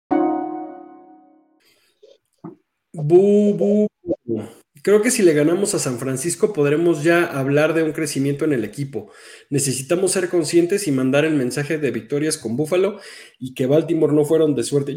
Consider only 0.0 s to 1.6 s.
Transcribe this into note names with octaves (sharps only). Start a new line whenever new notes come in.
C#4 D#4 F4 F#5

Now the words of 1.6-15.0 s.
Bu, bu, bu. Creo que si le ganamos a San Francisco podremos ya hablar de un crecimiento en el equipo. Necesitamos ser conscientes y mandar el mensaje de victorias con Buffalo y que Baltimore no fueron de suerte.